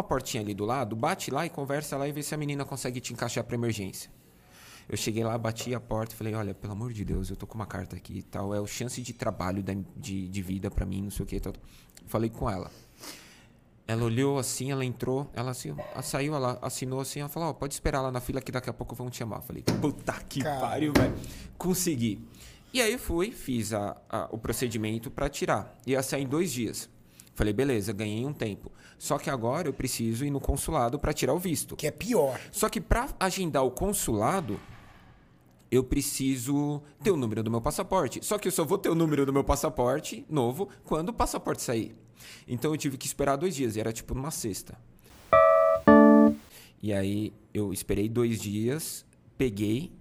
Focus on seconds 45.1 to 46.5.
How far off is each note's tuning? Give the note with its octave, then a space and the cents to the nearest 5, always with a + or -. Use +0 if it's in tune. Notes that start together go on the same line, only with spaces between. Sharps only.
C#5 +30 E5 -30 D6 +0
A3 +0 D4 -15 D5 -15